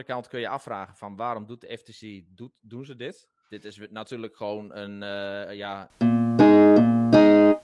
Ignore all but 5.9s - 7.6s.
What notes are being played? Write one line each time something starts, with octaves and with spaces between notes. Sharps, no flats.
A#2
G#3 D#4 G#4
A#2
G#3 D#4 G#4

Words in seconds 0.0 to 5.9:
kant kun je afvragen van waarom doet de FTC, doet, doen ze dit? Dit is natuurlijk gewoon een, uh, ja,